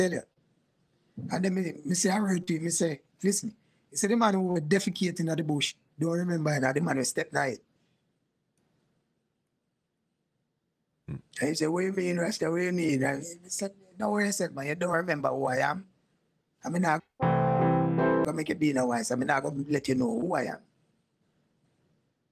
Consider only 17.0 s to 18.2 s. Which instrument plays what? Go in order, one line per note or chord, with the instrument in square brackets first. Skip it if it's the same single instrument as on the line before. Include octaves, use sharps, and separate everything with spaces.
[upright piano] C2 C3 E3 A3 E4 [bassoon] C4
[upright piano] C3 E3 G3
[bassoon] E3 [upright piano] G3 C4 E4 A4 C5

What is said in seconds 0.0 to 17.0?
tell you. And then me, me say, I heard to you, me say, listen, he said the man who was defecating at the bush, don't remember that the man who stepped night. Hmm. And he said, What do you mean, Rasta? What do you mean? And he said, No, I said, man, you don't remember who I am. I'm not